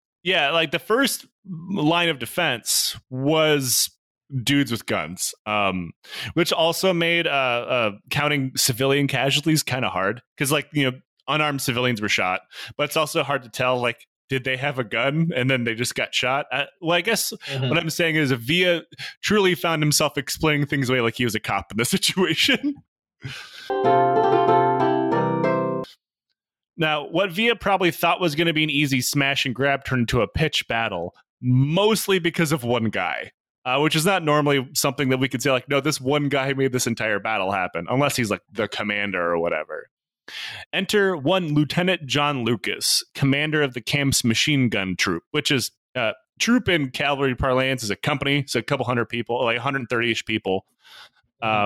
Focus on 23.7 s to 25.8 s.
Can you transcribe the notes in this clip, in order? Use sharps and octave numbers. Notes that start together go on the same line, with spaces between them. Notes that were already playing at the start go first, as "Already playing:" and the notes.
Already playing: D4 G4 C5
C3 F3 C4 F4 A4
A4
G4
F4 A4
C3 F3 C4 F4 A4
E4 G4
C3 E3 G3 A#4 D5
C5 E5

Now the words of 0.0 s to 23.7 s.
yeah, like the first line of defense was dudes with guns, um, which also made uh, uh, counting civilian casualties kind of hard because, like, you know, unarmed civilians were shot, but it's also hard to tell, like, did they have a gun and then they just got shot? Uh, well, I guess mm-hmm. what I'm saying is Villa truly found himself explaining things away like he was a cop in the situation.